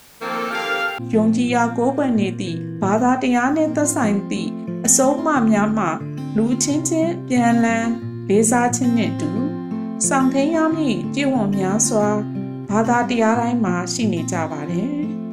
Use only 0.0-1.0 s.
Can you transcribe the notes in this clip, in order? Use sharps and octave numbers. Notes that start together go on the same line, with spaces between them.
D#3 F3 A#3 C4 A4
G4 A4 A#4 F5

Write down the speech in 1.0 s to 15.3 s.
ယုံကြည်ရာကိုးကွယ်နေသည့်ဘာသာတရားနှင့်သက်ဆိုင်သည့်အဆုံးအမများမှလူချင်းချင်းပြန်လည်လေးစားခြင်းနှင့်တူဆောင်ထိန်ရမည့်ကြည်ဝံများစွာဘာသာတရားတိုင်းမှာရှိနေကြပါတယ်။